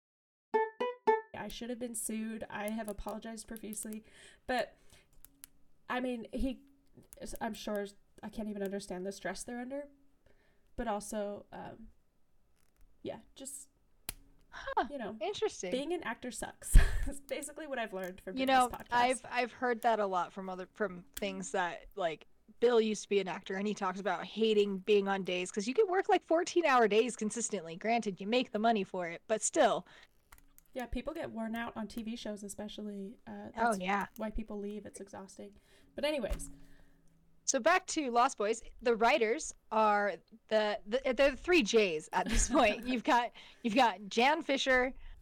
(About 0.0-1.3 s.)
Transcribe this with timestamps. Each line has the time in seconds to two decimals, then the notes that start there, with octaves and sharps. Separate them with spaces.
0.54 A4
0.80 B4
1.07 A4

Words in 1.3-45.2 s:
I should have been sued. I have apologized profusely. But, I mean, he, I'm sure, I can't even understand the stress they're under. But also, um, yeah, just, Huh. you know, Interesting. being an actor sucks. That's basically what I've learned from you know. I've I've heard that a lot from other from things that like Bill used to be an actor, and he talks about hating being on days because you can work like 14 hour days consistently. Granted, you make the money for it, but still. Yeah, people get worn out on TV shows, especially. Uh, Oh that's yeah. why people leave. It's exhausting. But, anyways, So back to Lost Boys. The writers are the, the they're the three J's at this point. you've got you've got Jan Fisher,